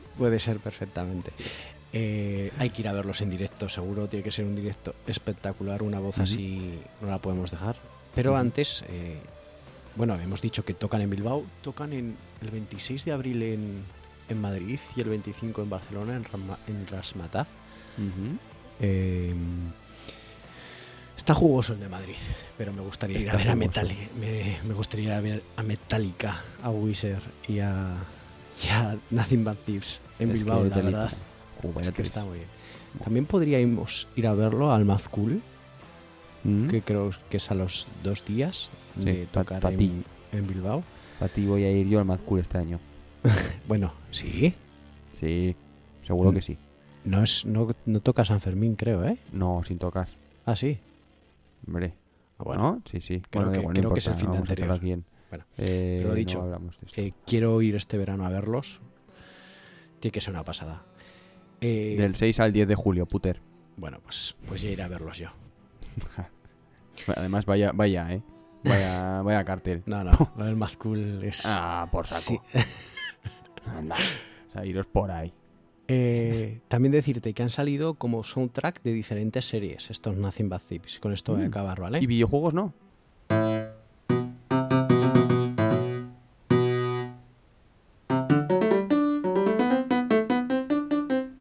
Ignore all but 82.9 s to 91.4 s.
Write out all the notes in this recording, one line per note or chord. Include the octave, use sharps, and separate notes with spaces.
A2
B2
C3
C3
B2
C3
B2
B2
A2
B2
B2
C3
D3
F#3
A3
G3
D4
F#3
G3
A3
B3
C4
B3
A3
B3
C4
D4
D4
C4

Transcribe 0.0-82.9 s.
Puede ser perfectamente. Eh, hay que ir a verlos en directo, seguro. Tiene que ser un directo espectacular. Una voz así no la podemos dejar. Pero antes, eh, bueno, hemos dicho que tocan en Bilbao. Tocan en el 26 de abril en, en Madrid y el 25 en Barcelona, en, Rama- en Rasmataz. Eh, está jugoso el de Madrid, pero me gustaría ir a ver a. Metallica. Me, me gustaría ir a ver a Metallica, a Wizard y a, y a Nothing But Thieves en Es Bilbao, la verdad. Joder, Es que está muy bien. También podríamos ir a verlo al Mazcool, Mm. que creo que es a los dos días Sí, de tocar pa' en, Bilbao. Para ti voy a ir yo al Mad Cool este año. Bueno, sí. Sí, seguro Mm. que sí. No, es, no, no toca San Fermín, creo, ¿eh? No, sin tocar. Ah, sí. Hombre. Ah, bueno, ¿No? Sí, sí. Creo Bueno, que- igual, creo que es el fin de anterior. aquí en- Bueno, Eh, lo dicho. hablamos de esto. eh, quiero ir este verano a verlos. Tiene que ser una pasada. Eh, Del 6 al 10 de julio, puter. Bueno, pues, pues ya iré a verlos yo. Además, vaya, vaya, ¿eh? Vaya, vaya cartel. No, no, lo del Mazcool es... Ah, por saco. Sí. Anda. O sea, iros por ahí. Eh, también decirte que han salido como soundtrack de diferentes series, estos Nothing But Thieves. Con esto voy a Mm. acabar, ¿vale? ¿Y videojuegos no?